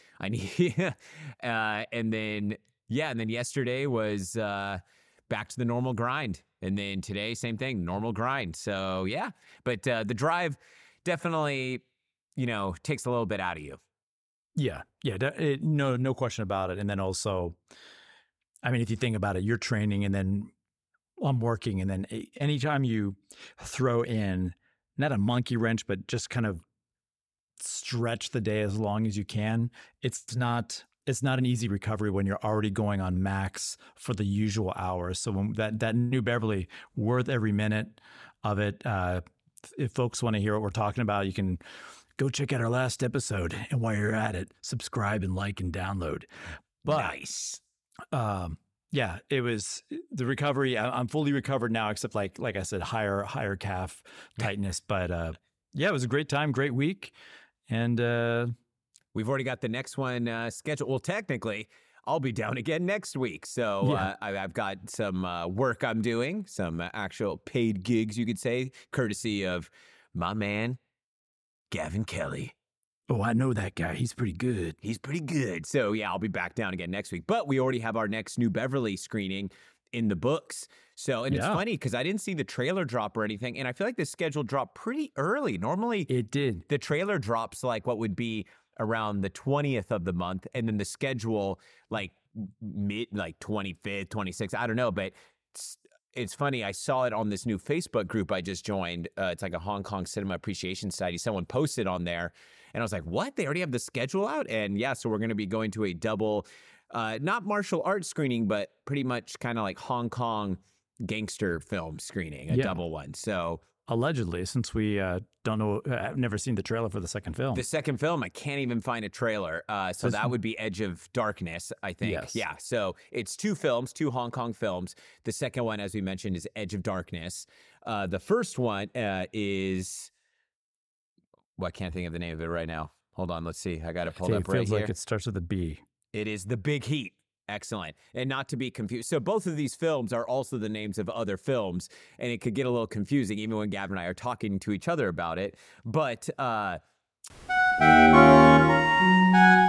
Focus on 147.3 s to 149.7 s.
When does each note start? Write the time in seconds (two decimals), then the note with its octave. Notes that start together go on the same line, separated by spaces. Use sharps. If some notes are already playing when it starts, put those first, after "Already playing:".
147.49 F#5
147.81 D#2 E5 F#5 G5
148.13 C#4 F4 C#6
148.69 A#5
149.01 F#3
149.33 F#5 G#5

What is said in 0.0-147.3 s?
I need, uh, and then yeah, and then yesterday was uh, back to the normal grind, and then today same thing, normal grind. So yeah, but uh, the drive definitely, you know, takes a little bit out of you. Yeah, yeah, it, no, no question about it. And then also, I mean, if you think about it, you're training and then I'm working. And then anytime you throw in not a monkey wrench, but just kind of stretch the day as long as you can, it's not it's not an easy recovery when you're already going on max for the usual hours. So when that that New Beverly worth every minute of it. Uh, if folks want to hear what we're talking about, you can go check out our last episode. And while you're at it, subscribe and like and download. But nice. Um, yeah, it was the recovery. I, I'm fully recovered now, except like like I said, higher higher calf tightness. But uh, yeah, it was a great time, great week, and uh, We've already got the next one uh, scheduled. Well, technically, I'll be down again next week. So Yeah. uh, I, I've got some uh, work I'm doing, some uh, actual paid gigs, you could say, courtesy of my man, Gavin Kelly. Oh, I know that guy. He's pretty good. He's pretty good. So yeah, I'll be back down again next week. But we already have our next New Beverly screening in the books. So and it's funny because I didn't see the trailer drop or anything, and I feel like the schedule dropped pretty early. Normally, It did. the trailer drops like what would be around the 20th of the month and then the schedule like mid like 25th 26th i don't know but it's, funny i saw it on this new facebook group i just joined uh, it's like a hong kong cinema appreciation society someone posted on there and i was like what? They already have the schedule out? And yeah so we're going to be going to a double uh, not martial arts screening but pretty much kind of like hong kong gangster film screening a Yeah. double one. So Allegedly, since we uh, don't know, uh, I've never seen the trailer for the second film. The second film, I can't even find a trailer. Uh, so that would be Edge of Darkness, I think. Yes. Yeah. So it's two films, two Hong Kong films. The second one, as we mentioned, is Edge of Darkness. Uh, the first one uh, is. Well, I can't think of the name of it right now. Hold on. Let's see. I got it pulled it up feels right like here. it starts with a B. It is The Big Heat. Excellent. And not to be confused. So both of these films are also the names of other films, and it could get a little confusing even when Gavin and I are talking to each other about it. But uh